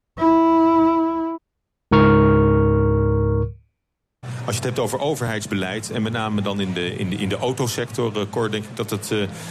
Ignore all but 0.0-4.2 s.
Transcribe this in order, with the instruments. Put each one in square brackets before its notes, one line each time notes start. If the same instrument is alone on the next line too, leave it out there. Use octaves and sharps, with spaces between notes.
[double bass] E4
[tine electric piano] C#2 G#2 A#4 C#6 F6